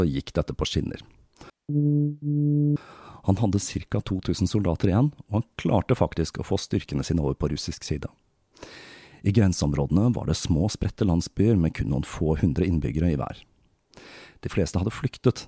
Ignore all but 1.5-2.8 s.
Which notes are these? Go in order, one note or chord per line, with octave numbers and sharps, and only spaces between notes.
D3
D3